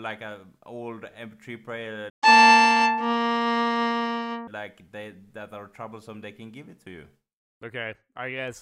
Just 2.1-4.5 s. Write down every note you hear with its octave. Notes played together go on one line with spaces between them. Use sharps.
A#3 A5
A#3